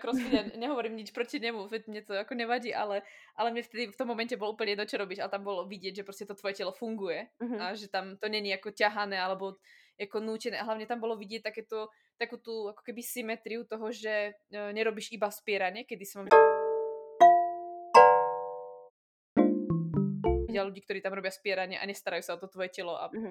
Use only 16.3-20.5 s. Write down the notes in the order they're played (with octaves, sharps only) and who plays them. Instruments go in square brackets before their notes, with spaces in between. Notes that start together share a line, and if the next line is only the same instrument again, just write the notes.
[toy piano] G4 A4 D5 D#5 A5 E6
F4 F5
B4 D5 F#5 G#5 A#5 C6
[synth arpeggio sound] G#3 A#3 D4 D#4 F4 C5
E3
D3 G3
C2 F4 A4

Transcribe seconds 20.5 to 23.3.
videla ľudí, ktorí tam robia spieranie a nestarajú sa o to tvoje telo a mm-hmm.